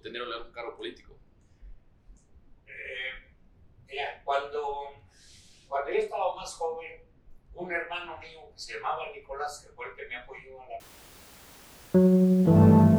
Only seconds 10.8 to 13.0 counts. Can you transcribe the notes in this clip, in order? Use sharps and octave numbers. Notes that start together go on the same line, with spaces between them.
F#3
G#1 G2 E3 A3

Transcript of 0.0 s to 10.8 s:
tener algún cargo político? Eh, mira, cuando cuando yo estaba más joven, un hermano mío que se llamaba Nicolás, que fue el que me apoyó a la